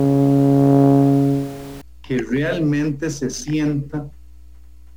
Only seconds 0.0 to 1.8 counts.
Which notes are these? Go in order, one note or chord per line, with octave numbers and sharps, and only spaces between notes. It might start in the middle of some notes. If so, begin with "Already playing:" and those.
Already playing: C#3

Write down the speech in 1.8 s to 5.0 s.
que realmente se sienta